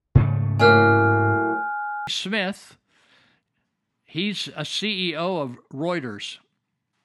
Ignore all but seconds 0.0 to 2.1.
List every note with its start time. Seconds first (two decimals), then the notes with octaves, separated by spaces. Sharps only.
0.15 G#2 C#3 A3
0.59 A2 F#3 A#3 G#5 F6 F#6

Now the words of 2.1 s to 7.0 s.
Smith, he's a CEO of Reuters,